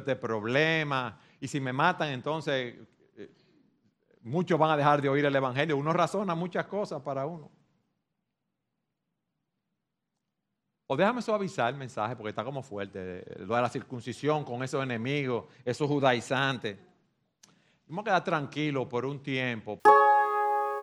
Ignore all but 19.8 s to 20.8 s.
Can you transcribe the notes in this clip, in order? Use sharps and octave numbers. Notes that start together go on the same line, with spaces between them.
G#4 C#5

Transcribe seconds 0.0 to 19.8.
este problema. Y si me matan, entonces eh, muchos van a dejar de oír el Evangelio. Uno razona muchas cosas para uno. O déjame suavizar el mensaje porque está como fuerte. Lo de la circuncisión con esos enemigos, esos judaizantes. Vamos a quedar tranquilos por un tiempo